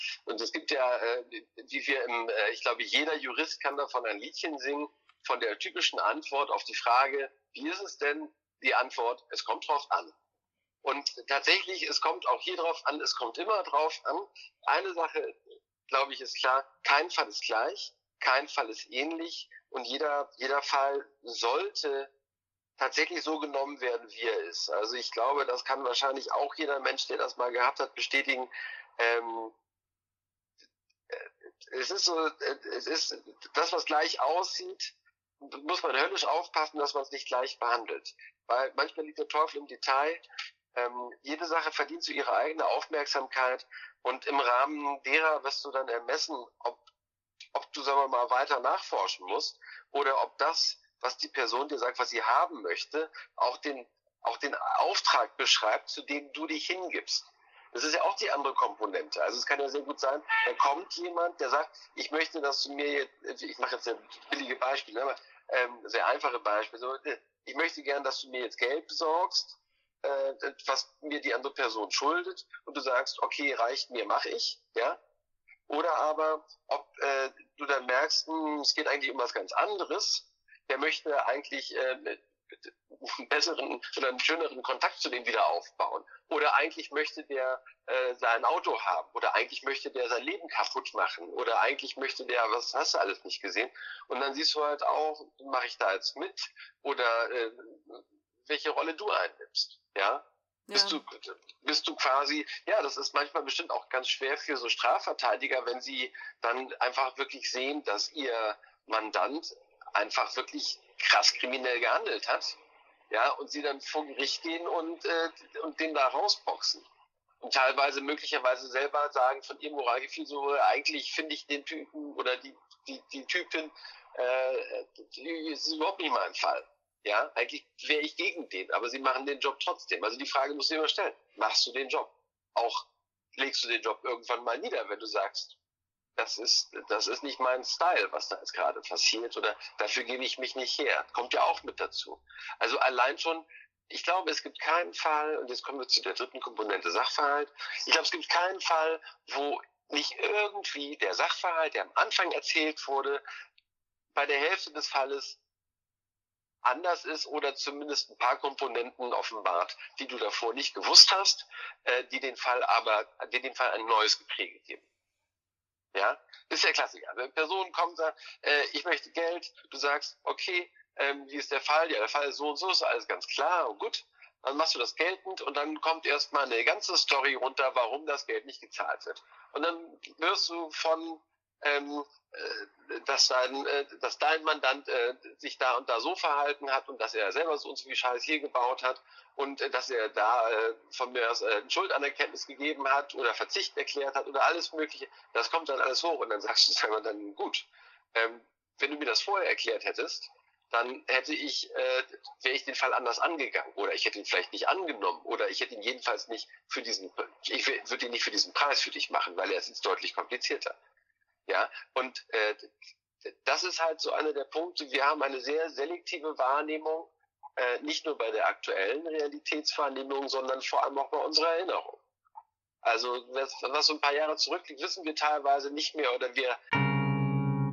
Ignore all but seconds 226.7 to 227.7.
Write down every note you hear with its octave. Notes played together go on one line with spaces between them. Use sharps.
C2 C#3 A#4